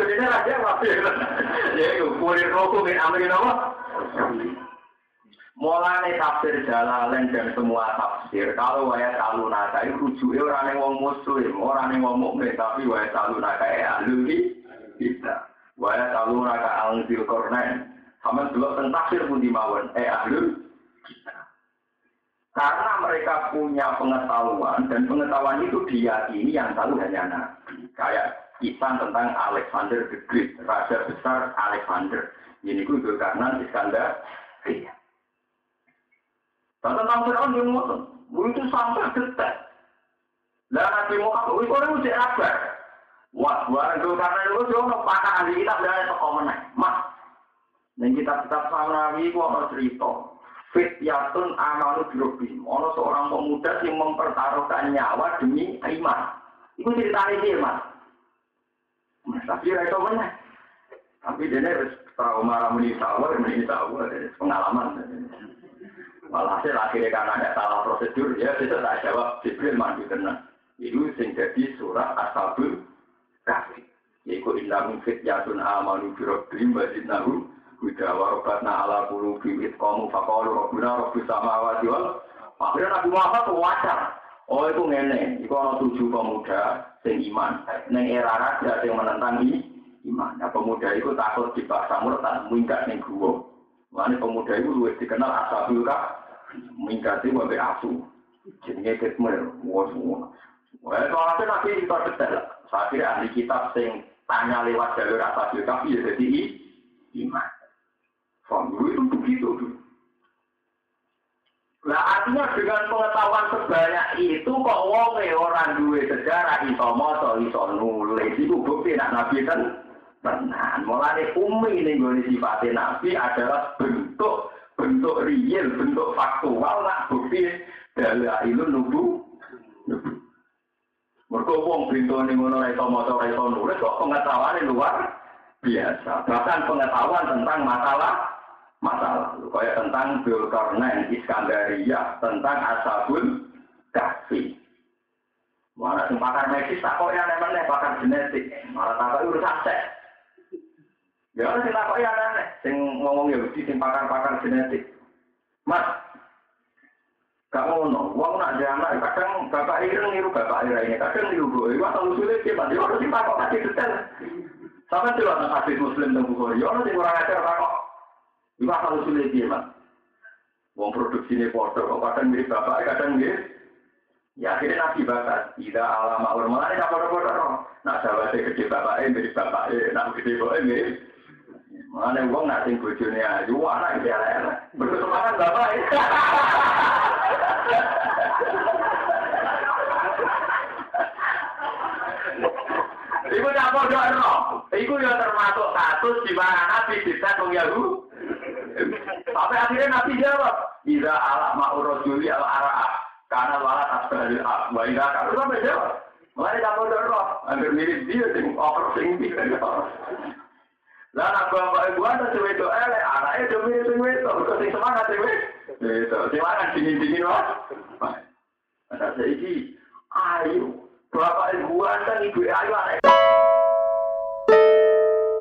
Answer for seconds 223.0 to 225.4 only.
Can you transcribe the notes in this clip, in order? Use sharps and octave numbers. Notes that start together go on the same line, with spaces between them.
C#5 E5 B5
A4 D#5